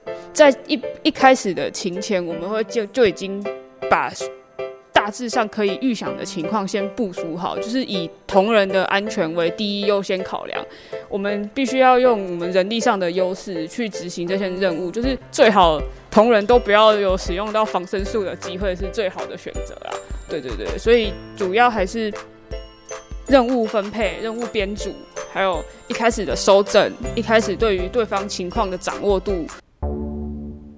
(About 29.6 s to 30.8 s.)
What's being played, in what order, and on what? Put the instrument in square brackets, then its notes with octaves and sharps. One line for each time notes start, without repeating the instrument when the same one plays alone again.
[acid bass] D2